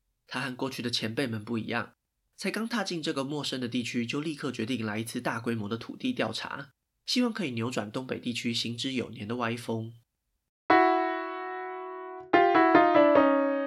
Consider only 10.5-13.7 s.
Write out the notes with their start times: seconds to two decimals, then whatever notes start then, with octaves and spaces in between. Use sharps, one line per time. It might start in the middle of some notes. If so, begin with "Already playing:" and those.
10.70 E4 F#4
12.33 F4 G4
12.55 E4 F#4
12.75 D#4 F4
12.95 D4 E4
13.15 C#4 D#4